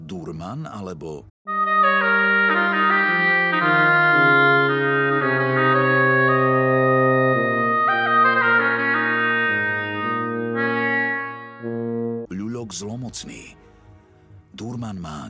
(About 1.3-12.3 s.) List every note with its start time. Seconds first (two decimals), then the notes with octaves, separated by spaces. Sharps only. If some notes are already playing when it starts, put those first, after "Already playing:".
1.48 G3 D#5
1.65 D#5
1.83 C#5
2.01 A#4
2.50 D#4
2.54 F4
2.73 D#4
2.90 G4
3.08 F3
3.52 D#4
3.61 D#3 F4
4.14 C#3
4.69 D#4
5.10 D#4
5.22 C3 C#4
5.39 C#4
5.57 D#4
5.75 C#5
6.28 D#5
7.35 A#2
7.88 A#2 G5
8.06 D#5
8.25 C5
8.35 C5
8.42 A#2 A#4
8.60 C#4
8.78 C#4
8.95 D#4
9.48 G#2
10.02 A#2
10.56 C#4
11.62 A#2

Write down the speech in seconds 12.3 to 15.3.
ľuľok zlomocný. Durman má